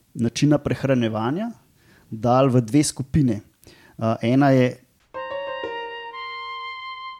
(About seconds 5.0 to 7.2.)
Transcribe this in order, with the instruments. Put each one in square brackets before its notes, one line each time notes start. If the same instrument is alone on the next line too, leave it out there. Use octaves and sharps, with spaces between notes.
[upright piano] C5 [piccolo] A#5
[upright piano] C#5
C5
A#4
[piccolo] C6